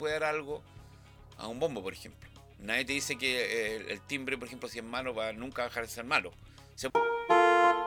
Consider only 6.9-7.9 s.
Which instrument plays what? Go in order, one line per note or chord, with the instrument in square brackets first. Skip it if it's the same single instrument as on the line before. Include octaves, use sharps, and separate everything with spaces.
[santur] A#4
[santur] A#3 A4 [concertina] F4
[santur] C6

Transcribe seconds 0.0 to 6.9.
puede dar algo a un bombo, por ejemplo. Nadie te dice que eh, el, timbre, por ejemplo, si es malo, va a nunca dejar de ser malo. Se